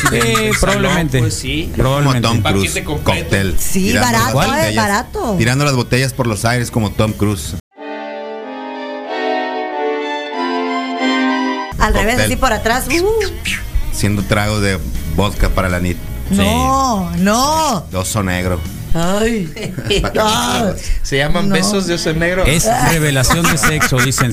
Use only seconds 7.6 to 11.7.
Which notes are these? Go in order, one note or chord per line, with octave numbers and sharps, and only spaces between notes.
A3 D4 G4 D#5
D5
C4 D#4 G#4
D5
C4 D#4 F#4 A4 E5
D4 F#4 A4
A5
C4 F4 A4 B5
C6
C4 D#4 G4 C6
B5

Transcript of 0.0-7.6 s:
Eh, salón, probablemente. pues, sí. como probablemente. Tom Cruise. Cóctel. Sí, barato, eh, barato. Tirando las botellas por los aires como Tom Cruise.